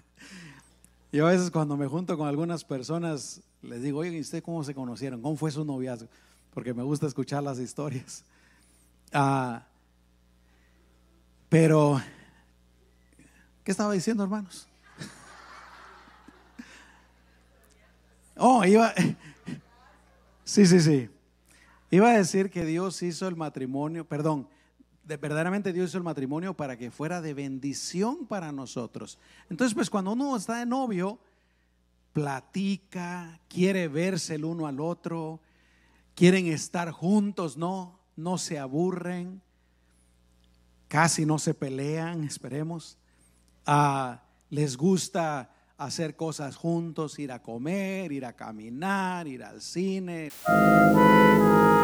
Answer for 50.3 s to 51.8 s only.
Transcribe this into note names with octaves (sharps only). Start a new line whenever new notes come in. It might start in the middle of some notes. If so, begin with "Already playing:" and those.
G#1 G#2 E3 D#5 F5
A4 B4
G#4 A#4